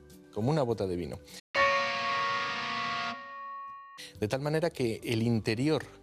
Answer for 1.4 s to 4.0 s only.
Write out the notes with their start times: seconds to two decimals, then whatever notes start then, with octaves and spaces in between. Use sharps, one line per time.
1.56 A#3 B3 C#5 C#6 A6 A#6 C#7 F7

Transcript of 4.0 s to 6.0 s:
De tal manera que el interior,